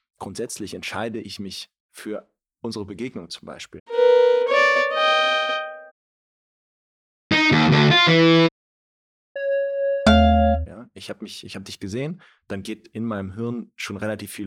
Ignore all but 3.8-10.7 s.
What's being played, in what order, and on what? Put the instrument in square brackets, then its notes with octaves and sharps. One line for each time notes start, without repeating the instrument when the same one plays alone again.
[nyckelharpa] A#4 B4
C#5 D5
D#5 G5
[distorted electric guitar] D#4
D#2
D2 D3
F4
E3
[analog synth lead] C#5
[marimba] D#2 [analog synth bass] A3 [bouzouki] F5